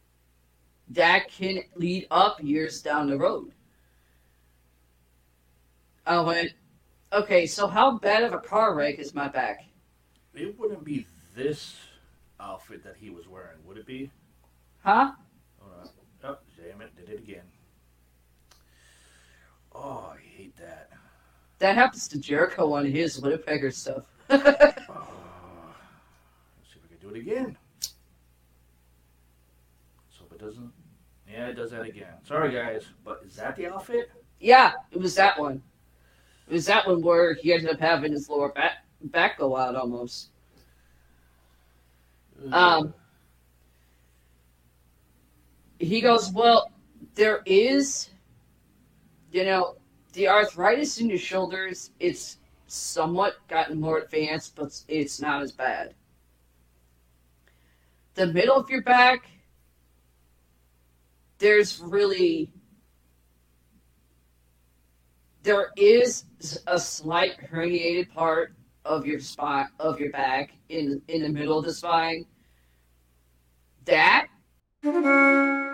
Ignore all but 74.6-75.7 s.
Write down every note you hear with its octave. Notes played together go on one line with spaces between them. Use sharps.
D4
F4
C#4